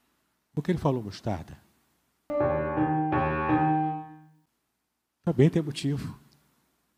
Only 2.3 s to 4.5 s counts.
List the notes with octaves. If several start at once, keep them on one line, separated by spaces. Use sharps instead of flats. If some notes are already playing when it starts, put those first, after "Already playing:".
Already playing: D4
D#2
D#3
D#2
D#3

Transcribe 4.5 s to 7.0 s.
Também tem motivo.